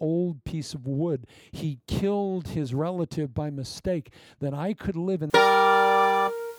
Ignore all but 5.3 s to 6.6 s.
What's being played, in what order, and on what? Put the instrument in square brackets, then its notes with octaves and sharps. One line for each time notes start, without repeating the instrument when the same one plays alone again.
[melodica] G3 D5 D6 [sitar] A#4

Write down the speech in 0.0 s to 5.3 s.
old piece of wood, he killed his relative by mistake, then I could live in